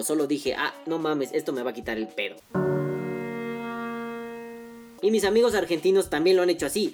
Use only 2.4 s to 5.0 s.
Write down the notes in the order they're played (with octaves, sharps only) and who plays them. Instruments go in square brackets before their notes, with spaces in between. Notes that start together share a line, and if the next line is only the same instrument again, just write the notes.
[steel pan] D3 F#3 [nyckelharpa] A#3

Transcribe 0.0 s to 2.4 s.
Solo dije, ah, no mames, esto me va a quitar el pedo.